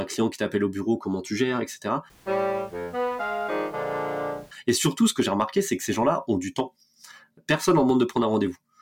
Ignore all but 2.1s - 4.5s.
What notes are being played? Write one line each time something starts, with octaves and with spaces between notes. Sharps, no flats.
A2 G3
F2
B3
G#3 F5
D#3 F3 G#3 D4 D#4
A#2 D3 F3 G#3 D4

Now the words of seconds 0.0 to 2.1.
un client qui t'appelle au bureau, comment tu gères, etc.